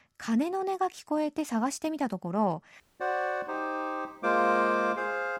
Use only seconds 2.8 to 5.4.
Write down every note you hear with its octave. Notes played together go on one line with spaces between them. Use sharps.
F#4 C5 D5 F#5
D#4 G4 C5
G#3 A#3 F4 C5 D6
G#4 C5 F5